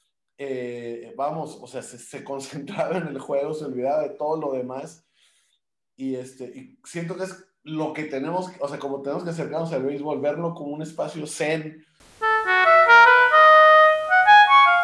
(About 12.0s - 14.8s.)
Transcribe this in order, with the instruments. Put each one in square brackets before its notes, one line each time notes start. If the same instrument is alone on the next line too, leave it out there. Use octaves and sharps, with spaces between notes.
[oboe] A4
F#4
E5
A#4
B4
D#5
F#5
G#5
C#6
F5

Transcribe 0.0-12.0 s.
eh, vamos, o sea, se, concentraba en el juego, se olvidaba de todo lo demás y, este, y siento que es lo que tenemos, o sea, como tenemos que acercarnos al béisbol, verlo como un espacio zen,